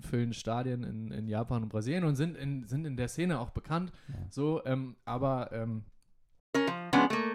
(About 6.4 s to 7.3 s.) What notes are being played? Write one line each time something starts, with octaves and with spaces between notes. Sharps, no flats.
C#4 A#4
F3
F3 G#3 B3 C#4 D4
A3 A#3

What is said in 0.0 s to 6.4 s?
füllen Stadien in, in Japan und Brasilien und sind in, sind in der Szene auch bekannt. Ja. So, ähm, aber ähm,